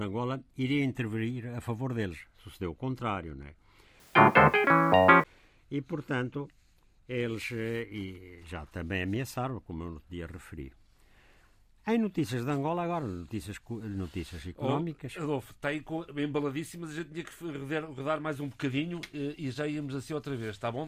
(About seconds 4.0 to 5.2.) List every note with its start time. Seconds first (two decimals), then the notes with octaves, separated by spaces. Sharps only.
4.15 A2 D3 F#3 G#3 F4 G5
4.35 D#2 D3 G#3 D4 A4 C5
4.54 G#4 G5
4.67 E3 C#4
4.92 F#2 A#5
5.08 F3 C#4 G4